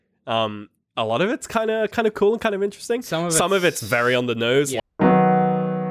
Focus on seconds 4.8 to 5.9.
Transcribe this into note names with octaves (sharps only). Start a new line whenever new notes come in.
D#3 F#3 B3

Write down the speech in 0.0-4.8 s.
um, a lot of it's kind of kind of cool and kind of interesting. Some of some of it's- it's very on the nose, Yeah.